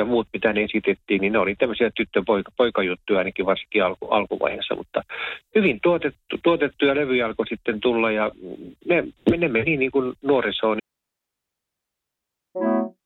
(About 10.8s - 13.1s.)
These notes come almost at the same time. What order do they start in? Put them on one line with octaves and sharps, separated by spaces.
F#3 A3 E4 B3